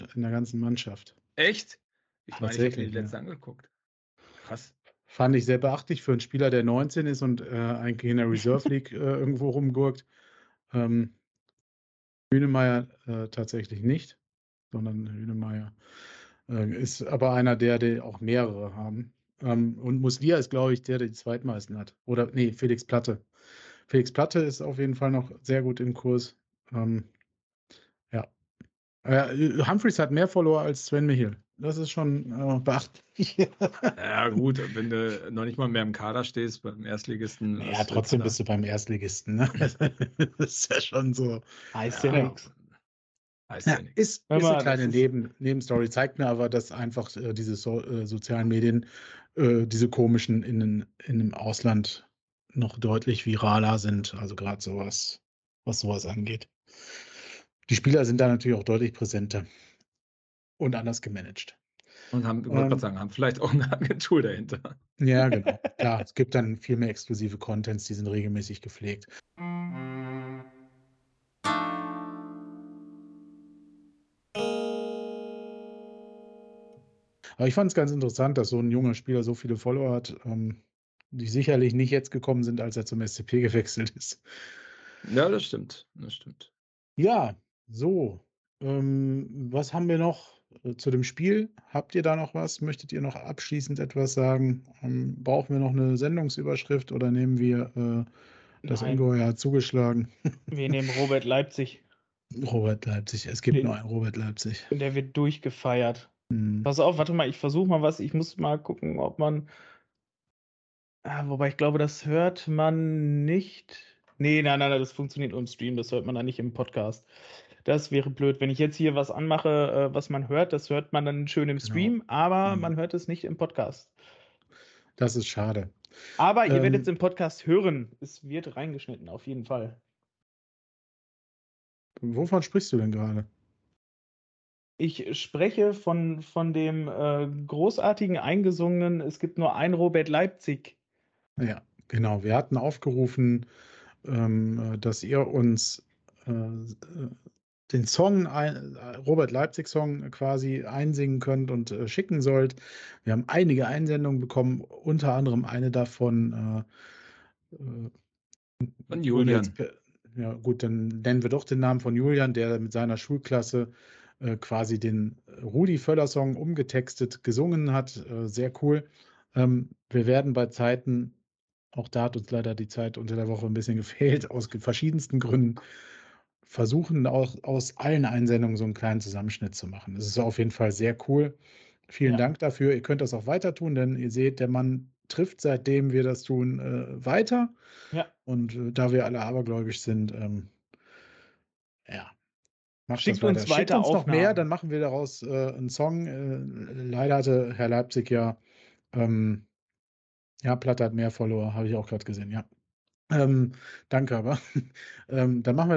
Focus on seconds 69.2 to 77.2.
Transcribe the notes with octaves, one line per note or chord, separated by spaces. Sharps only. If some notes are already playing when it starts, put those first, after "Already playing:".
F3
C3
F3 A3 D4 D#4
G#3 A#3